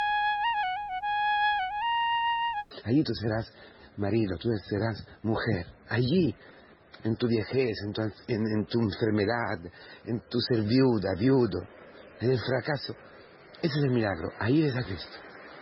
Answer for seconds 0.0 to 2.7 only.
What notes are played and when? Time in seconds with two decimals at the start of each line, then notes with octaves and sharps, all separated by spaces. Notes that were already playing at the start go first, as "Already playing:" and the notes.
Already playing: G#5
0.44 A#5
0.54 G#5
0.63 F#5
0.76 G#5
0.89 F#5
1.02 G#5
1.59 F#5
1.70 G#5
1.81 A#5
2.54 G#5